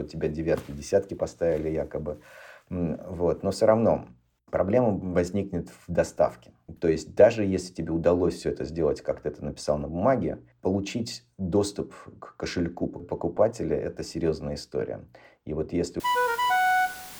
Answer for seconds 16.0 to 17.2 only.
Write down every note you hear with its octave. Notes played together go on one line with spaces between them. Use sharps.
B5
B4
A#4
B5
F#5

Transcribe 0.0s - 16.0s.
тебя девятки, десятки поставили якобы, вот, но все равно Проблема возникнет в доставке. То есть даже если тебе удалось все это сделать, как ты это написал на бумаге, получить доступ к кошельку покупателя– это серьезная история. И вот если